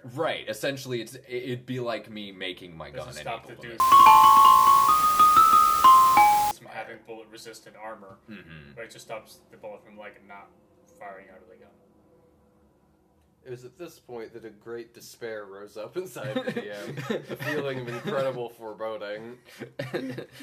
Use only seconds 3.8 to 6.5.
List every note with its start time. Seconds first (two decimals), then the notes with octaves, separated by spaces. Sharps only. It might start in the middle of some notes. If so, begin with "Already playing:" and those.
Already playing: C6
3.92 C#6
4.00 C6
4.06 A5
4.15 C6
4.24 C#6
4.37 C#6
4.45 C6
4.67 C#6
4.88 D#6
5.03 D#6
5.19 D#6
5.37 E6
5.53 D#6
5.84 C6
6.17 G#5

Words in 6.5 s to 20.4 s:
from having bullet-resistant armor, Mhm. but it just stops the bullet from like not firing out of the gun. It was at this point that a great despair rose up inside the DM, a feeling of incredible foreboding.